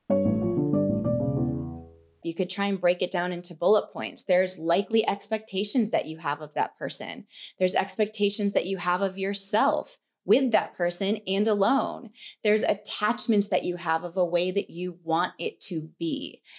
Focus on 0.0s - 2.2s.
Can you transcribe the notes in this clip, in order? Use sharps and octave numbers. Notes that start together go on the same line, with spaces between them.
G2 C#5
A1
F3
D3
G2 D5
A1
E1 D5
C#3
E2